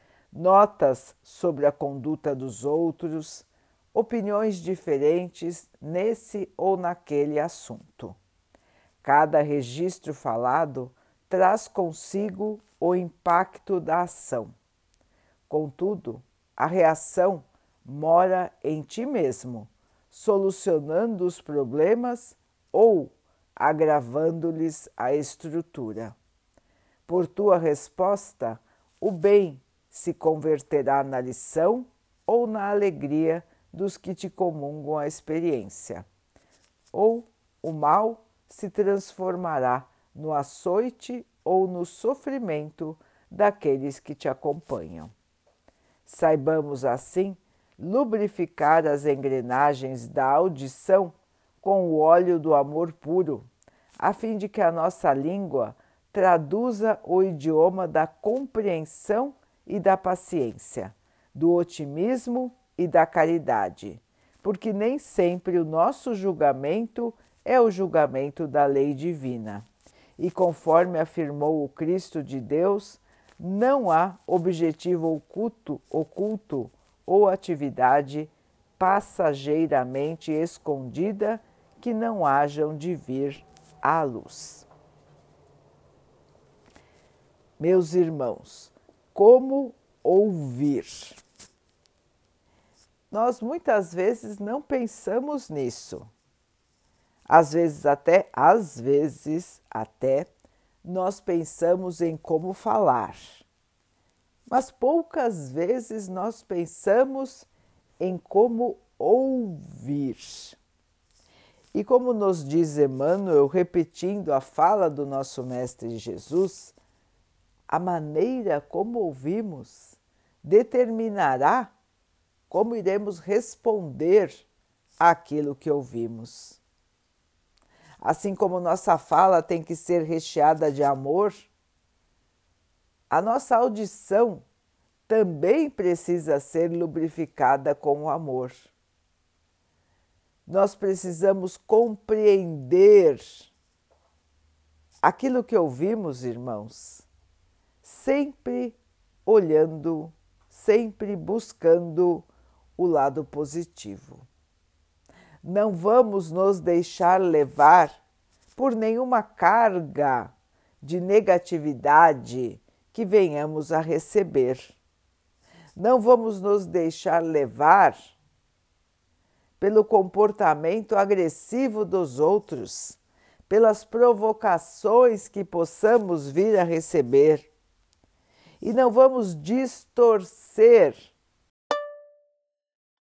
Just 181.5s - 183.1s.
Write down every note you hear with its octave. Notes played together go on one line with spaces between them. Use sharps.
D5